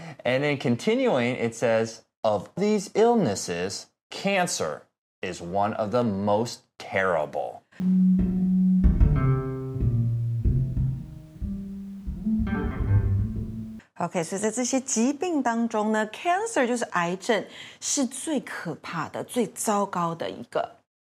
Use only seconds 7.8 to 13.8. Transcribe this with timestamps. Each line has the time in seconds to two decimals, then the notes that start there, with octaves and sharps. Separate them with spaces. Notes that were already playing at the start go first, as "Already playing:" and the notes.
Already playing: F#3
8.19 F#3
8.84 D#3
9.00 D3
9.15 C3
9.80 A#2
10.45 C3
10.77 D#3
11.41 G3
12.07 D#3
12.22 A3
12.39 A#3
12.46 G3
12.54 D3
12.63 D#3
12.71 C3
12.79 A#2
12.87 G2
12.95 F#2
13.02 G2
13.19 A2
13.36 A2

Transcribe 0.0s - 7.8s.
And then continuing, it says, of these illnesses, cancer is one of the most terrible.